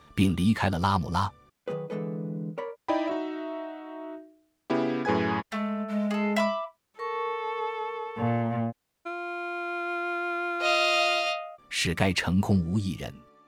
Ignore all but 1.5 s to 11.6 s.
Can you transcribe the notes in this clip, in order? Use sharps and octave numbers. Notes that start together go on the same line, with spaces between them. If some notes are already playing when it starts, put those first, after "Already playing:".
D#3 E3 F#3 G#4 B4
D3 E3 G#3 A4 B4
A#4 C#5 D5 B5
D#4 E4 D5 D#5 G5 B5
D#4 F#4 E5
C#3 B3 E4 G4
F#2 A2 G#4 B4 G#5 G#6
G#3 A3
G#3
G#4 A4
E5 B5 D6
A4 A#4 C#6
A#2
F4
D#5 F5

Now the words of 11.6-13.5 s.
使该城空无一人。